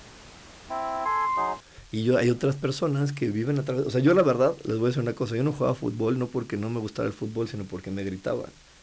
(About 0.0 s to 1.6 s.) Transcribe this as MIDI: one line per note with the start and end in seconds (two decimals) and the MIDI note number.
0.70 1.04 60
0.70 1.04 64
1.05 1.25 69
1.05 1.25 80
1.05 1.55 84
1.37 1.53 54
1.37 1.53 63
1.37 1.53 68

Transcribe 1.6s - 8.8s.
Y yo, hay otras personas que viven a través, o sea, yo la verdad, les voy a decir una cosa, yo no jugaba fútbol no porque no me gustara el fútbol, sino porque me gritaban.